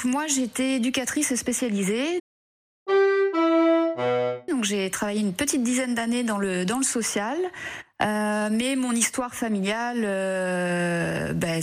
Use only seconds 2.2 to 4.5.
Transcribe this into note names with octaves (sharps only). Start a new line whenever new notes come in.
G4
E4
B2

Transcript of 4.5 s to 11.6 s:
donc j'ai travaillé une petite dizaine d'années dans le dans le social. Euh, mais mon histoire familiale, euh, ben,